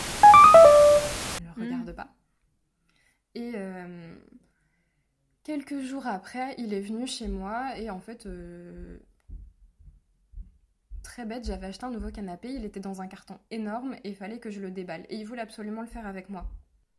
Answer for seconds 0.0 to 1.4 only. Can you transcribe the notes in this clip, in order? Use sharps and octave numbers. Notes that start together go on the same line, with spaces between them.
G#5
D6
D#6
E5
D5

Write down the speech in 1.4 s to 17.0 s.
le mmh. regarde pas. Et euh, quelques jours après, il est venu chez moi et en fait, très bête, j'avais acheté un nouveau canapé, il était dans un carton énorme et il fallait que je le déballe. Et il voulait absolument le faire avec moi.